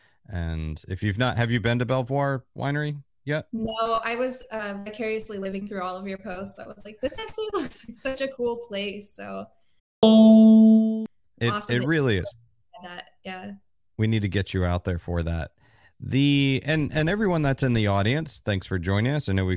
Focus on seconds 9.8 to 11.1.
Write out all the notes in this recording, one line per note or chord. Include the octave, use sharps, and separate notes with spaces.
A3